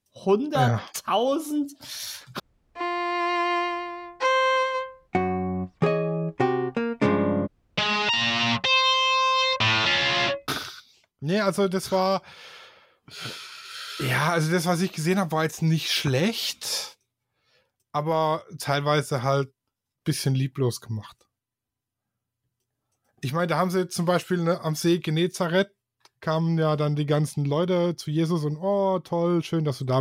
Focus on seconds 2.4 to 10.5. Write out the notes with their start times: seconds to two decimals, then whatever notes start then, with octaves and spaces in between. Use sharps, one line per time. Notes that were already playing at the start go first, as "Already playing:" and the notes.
2.77 F4
4.21 C5
5.15 F#2 F#4
5.82 E3 G#4 C#5 D#5
6.40 C3 F#4 G4
6.77 A#3
7.02 G2 A#2 C#3 F3 G#3 D4
7.78 G#3
8.09 A#2 A#5
8.65 C5
9.61 A2
9.85 C#4 F4